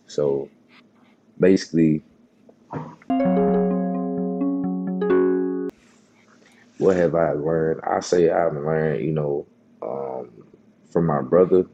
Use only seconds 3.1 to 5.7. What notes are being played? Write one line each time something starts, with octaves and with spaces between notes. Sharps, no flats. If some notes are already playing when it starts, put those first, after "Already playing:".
Already playing: C4 F5
C#5
F#3
G#4
F#3
G#4
C4
C4
F#3
C#4
F#3
F#3
G#4
C#4 F#4